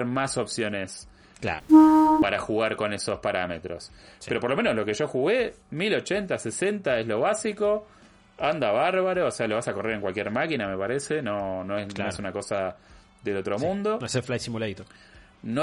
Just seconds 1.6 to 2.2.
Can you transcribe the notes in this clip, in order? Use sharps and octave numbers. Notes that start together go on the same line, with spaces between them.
D#4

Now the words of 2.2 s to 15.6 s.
para jugar con esos parámetros. Pero por lo menos lo que yo jugué, 1080, 60 es lo básico. Anda bárbaro, o sea, lo vas a correr en cualquier máquina, me parece. No, no, es, no es una cosa del otro mundo. No es el Flight Simulator. No